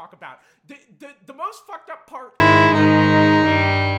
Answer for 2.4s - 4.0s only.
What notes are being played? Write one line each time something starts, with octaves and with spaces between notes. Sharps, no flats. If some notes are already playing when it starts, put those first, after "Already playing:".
Already playing: G#2 D#3 G#3 E4
G#2 D#3 G#3 D#4
G2 G3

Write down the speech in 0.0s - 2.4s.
talk about. The, the, the most fucked up part